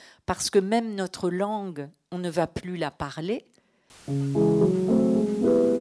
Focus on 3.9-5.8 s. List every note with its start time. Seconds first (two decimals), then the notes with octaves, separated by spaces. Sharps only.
4.08 C#3
4.35 E3 G#3
4.61 F#3
4.88 A3 C4
5.15 G#3
5.41 B3 E4 G4 B4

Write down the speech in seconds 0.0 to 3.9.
parce que même notre langue, on ne va plus la parler.